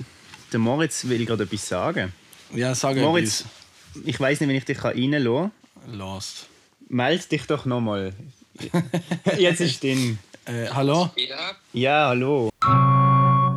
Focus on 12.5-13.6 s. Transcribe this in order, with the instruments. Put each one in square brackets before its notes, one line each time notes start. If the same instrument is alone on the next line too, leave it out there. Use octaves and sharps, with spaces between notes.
[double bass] C3 F#3 [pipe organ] C#6 [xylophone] E6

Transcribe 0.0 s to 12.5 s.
der Moritz will gerade etwas sagen. Ja, sag Moritz, ich weiß nicht, wenn ich dich reinlassen kann. Lost. Meld dich doch nochmal. Jetzt ist drin. Äh, hallo? Ja, hallo.